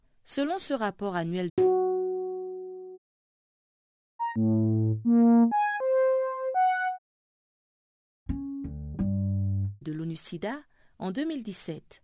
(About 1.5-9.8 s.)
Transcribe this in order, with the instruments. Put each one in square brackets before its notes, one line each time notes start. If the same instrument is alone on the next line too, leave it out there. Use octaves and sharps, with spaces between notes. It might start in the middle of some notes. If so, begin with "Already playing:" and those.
[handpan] F#4
[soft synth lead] A#5
A2
A#3
G#5
C5
F#5
[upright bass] C#4
D2
G2 G3